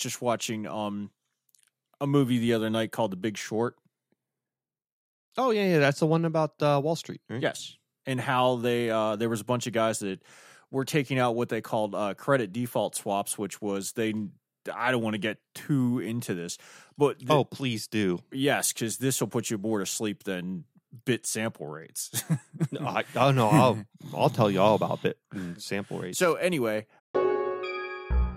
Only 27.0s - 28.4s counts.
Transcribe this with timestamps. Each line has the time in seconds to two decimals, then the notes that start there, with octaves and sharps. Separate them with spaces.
27.14 F#4 G#4 C#5
27.63 D#6 G#6 D7
28.10 B1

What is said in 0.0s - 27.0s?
just watching um a movie the other night called The Big Short. Oh yeah, yeah, that's the one about uh, Wall Street, right? Yes, and how they uh, there was a bunch of guys that were taking out what they called uh, credit default swaps, which was they. I don't want to get too into this, but Oh, please do. yes, because this will put you more to sleep than bit sample rates. No, I, oh no, I'll I'll tell you all about bit Sample rates. so anyway,